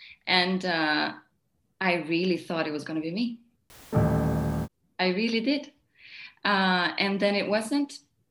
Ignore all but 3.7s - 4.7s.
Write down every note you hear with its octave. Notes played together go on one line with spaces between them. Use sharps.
D#1 A1 A3